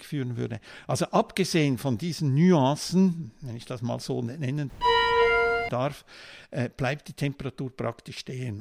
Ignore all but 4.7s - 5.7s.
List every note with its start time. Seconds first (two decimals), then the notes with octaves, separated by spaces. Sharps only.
4.82 A#4 B5
5.18 F5